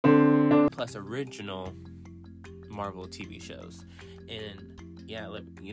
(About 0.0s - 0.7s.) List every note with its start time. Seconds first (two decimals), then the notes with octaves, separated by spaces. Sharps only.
0.04 D3 C4
0.51 D3 D4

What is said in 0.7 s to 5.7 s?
Plus original Marvel TV shows. And yeah, let you